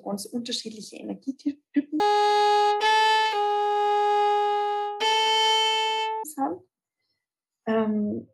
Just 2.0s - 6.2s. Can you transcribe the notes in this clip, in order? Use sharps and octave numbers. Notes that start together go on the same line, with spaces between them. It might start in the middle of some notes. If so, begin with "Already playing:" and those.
Already playing: G#4
A4
G#4
A4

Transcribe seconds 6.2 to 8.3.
sind, ähm,